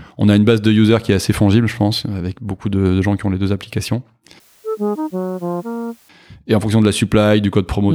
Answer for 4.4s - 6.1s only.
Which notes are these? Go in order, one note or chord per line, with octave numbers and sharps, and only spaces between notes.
A4
G#3
D#4
F#3
F3
A#3